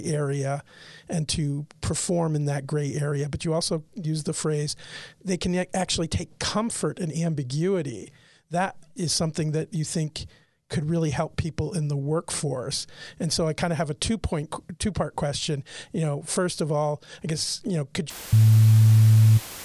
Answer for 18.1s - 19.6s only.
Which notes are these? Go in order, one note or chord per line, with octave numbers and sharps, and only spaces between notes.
A2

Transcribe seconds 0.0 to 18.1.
area and to perform in that gray area, but you also use the phrase they can actually take comfort in ambiguity. That is something that you think could really help people in the workforce. And so I kind of have a two point two part question. You know, first of all, I guess, you know, could